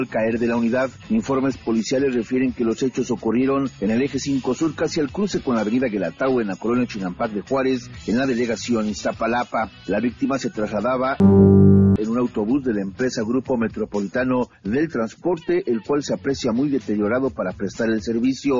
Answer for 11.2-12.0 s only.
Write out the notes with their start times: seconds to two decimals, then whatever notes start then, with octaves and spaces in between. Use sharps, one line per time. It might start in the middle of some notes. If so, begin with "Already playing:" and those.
Already playing: G1 G2 G3
11.38 G1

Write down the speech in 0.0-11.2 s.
al caer de la unidad. Informes policiales refieren que los hechos ocurrieron en el eje 5 sur casi al cruce con la avenida Guelatao en la colonia Chinampac de Juárez, en la delegación Iztapalapa. La víctima se trasladaba